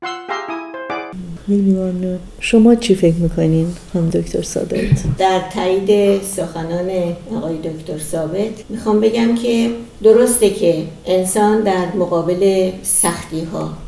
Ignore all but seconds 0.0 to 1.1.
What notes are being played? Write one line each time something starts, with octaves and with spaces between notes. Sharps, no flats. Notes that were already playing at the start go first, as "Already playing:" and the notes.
F4 F#5 C6 E6
G4 G#4 E5 F5 A#5 C6
E4 G#5 D#6
C5
E4 G#4 D5 F#5 D6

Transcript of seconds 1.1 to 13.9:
خیلی شما چی فکر می‌کنین هم دکتر ثابت در تایید سخنان آقای دکتر ثابت می‌خوام بگم که درسته که انسان در مقابل سختی ها